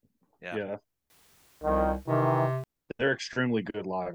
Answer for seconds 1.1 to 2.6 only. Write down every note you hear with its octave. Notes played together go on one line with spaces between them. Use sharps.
C2 F2 D#3
C3 D#3 E3